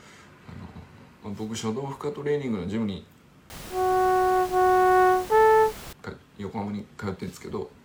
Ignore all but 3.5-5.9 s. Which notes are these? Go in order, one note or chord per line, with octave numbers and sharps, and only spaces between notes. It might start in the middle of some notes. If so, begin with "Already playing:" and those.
F#4
F#4
A4